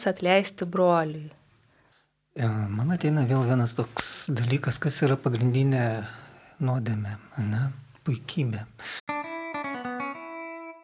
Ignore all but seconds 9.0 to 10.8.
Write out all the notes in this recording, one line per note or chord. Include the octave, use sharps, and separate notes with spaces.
D4
E4
D4
C#4
B3
B3
C#4
E4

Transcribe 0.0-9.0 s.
atleisti broliui? Man ateina vėl vienas toks dalykas, kas yra pagrindinė nuodėmė. Ne? puikybė.